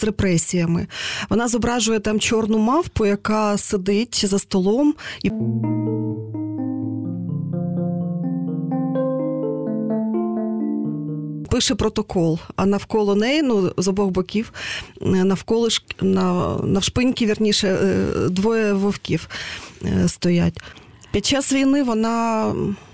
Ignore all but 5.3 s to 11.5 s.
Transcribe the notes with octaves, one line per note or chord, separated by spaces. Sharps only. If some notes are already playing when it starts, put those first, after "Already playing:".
Already playing: A3
A#2
D#4
A4
A2
D#4
C4
A2
F3
D3
F3
F3
D#3
C4
D#3
C4
C5
D#4
A4
A3
A3
F4
A3
D4
D#3
D#3